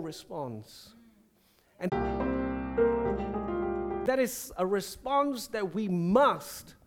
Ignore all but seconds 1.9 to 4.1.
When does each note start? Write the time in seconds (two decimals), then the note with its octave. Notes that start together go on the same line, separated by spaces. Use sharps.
1.92 C2 A#2 G3 G4
2.20 C4 C5
2.77 A#3 A#4
3.05 C2 A#2 G#3 G4
3.19 G4
3.34 G#3 G#4
3.48 F4
3.62 G4
3.90 G4